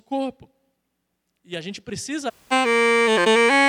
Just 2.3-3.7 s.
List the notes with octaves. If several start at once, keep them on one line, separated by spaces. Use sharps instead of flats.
C4
A#3
A3
F3
A3
A#3
C#4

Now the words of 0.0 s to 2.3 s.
corpo. E a gente precisa